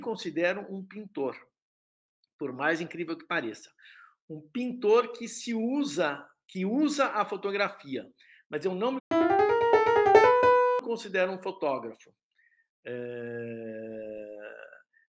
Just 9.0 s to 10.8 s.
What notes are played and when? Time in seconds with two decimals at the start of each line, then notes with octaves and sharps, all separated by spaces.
9.11 E4
9.21 F4
9.30 G4
9.39 G#4
9.49 A#4
9.61 A#4
9.73 A4
9.86 A#4
9.96 G#4
10.06 G4
10.15 A4
10.24 B4
10.43 B4